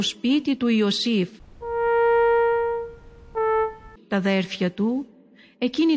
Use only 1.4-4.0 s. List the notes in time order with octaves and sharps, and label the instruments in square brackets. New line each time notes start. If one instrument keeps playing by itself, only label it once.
[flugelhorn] A#4
A4